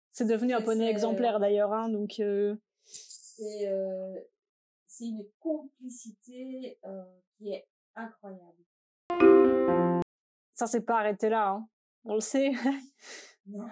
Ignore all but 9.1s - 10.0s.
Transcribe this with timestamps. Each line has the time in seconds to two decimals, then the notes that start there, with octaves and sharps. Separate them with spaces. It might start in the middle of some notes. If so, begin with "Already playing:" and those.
Already playing: F4
9.20 C4 E4 G4
9.44 C4
9.68 F3